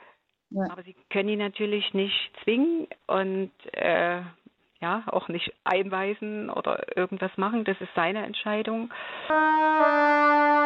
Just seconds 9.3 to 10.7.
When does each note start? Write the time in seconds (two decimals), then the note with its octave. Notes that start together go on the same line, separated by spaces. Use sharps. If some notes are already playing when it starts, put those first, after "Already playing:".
Already playing: D#4
9.80 D4